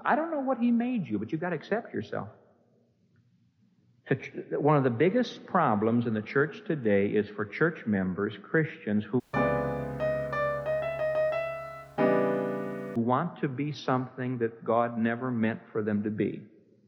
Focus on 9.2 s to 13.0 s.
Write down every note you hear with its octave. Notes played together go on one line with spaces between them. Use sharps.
C#2 C3 E3 G#3 B3 D5
D#5
D5
D#5
E5
D#5
D#5
E5
C#3 E3 G3 B3 D4 D#5